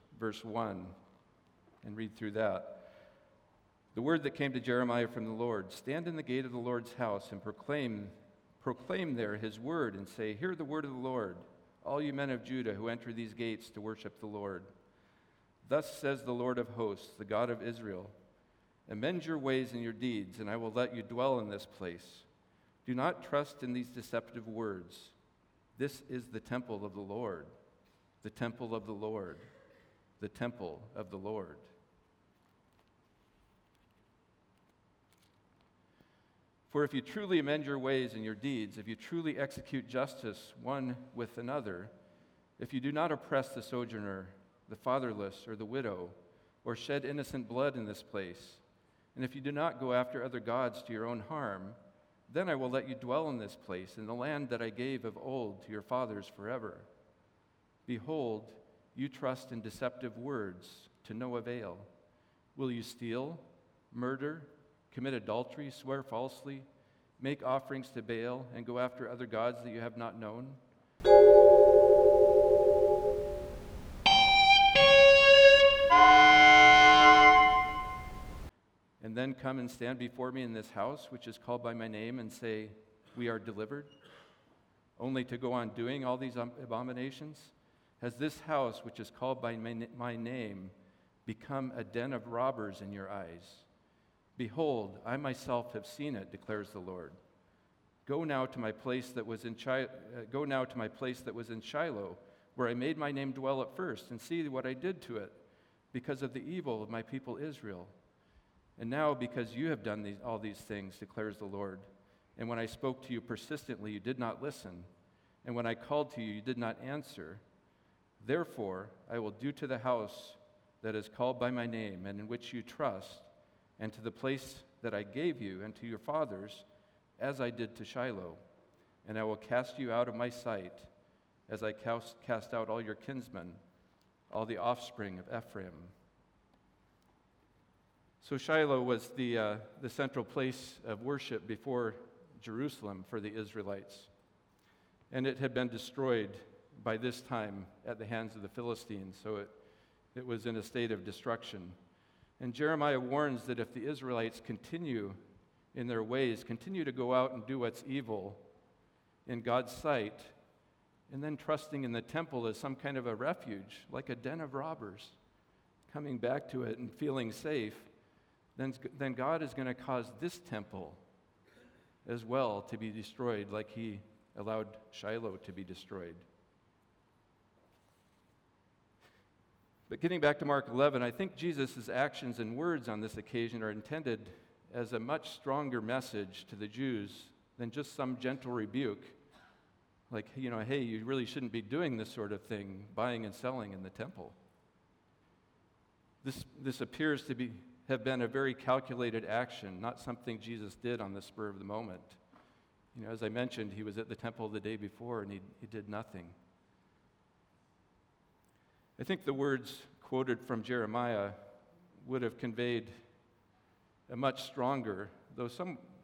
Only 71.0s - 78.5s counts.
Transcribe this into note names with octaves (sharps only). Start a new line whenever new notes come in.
F#4 G#4 C5 D5 G#5
G5
C#5
F#5 C6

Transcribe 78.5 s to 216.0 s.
And then come and stand before me in this house, which is called by my name, and say, We are delivered? Only to go on doing all these abominations? Has this house, which is called by my name, become a den of robbers in your eyes? Behold, I myself have seen it, declares the Lord. Go now to my place that was in Chi- uh, go now to my place that was in Shiloh, where I made my name dwell at first, and see what I did to it, because of the evil of my people Israel. And now, because you have done these, all these things, declares the Lord, and when I spoke to you persistently, you did not listen, and when I called to you, you did not answer. Therefore, I will do to the house that is called by my name and in which you trust, and to the place that I gave you and to your fathers, as I did to Shiloh. And I will cast you out of my sight, as I cast out all your kinsmen, all the offspring of Ephraim. So Shiloh was the, uh, the central place of worship before Jerusalem for the Israelites. And it had been destroyed by this time at the hands of the Philistines, so it, it was in a state of destruction. And Jeremiah warns that if the Israelites continue in their ways, continue to go out and do what's evil in God's sight, and then trusting in the temple as some kind of a refuge, like a den of robbers, coming back to it and feeling safe, then, then God is going to cause this temple as well to be destroyed, like He allowed Shiloh to be destroyed. But getting back to Mark 11, I think Jesus' actions and words on this occasion are intended as a much stronger message to the Jews than just some gentle rebuke. Like, you know, hey, you really shouldn't be doing this sort of thing, buying and selling in the temple. This, this appears to be, have been a very calculated action, not something Jesus did on the spur of the moment. You know, as I mentioned, he was at the temple the day before and he, he did nothing. I think the words quoted from Jeremiah would have conveyed a much stronger, though some,